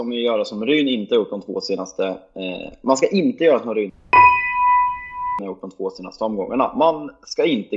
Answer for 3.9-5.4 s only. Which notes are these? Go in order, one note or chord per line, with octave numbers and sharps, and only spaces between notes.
B5 D#7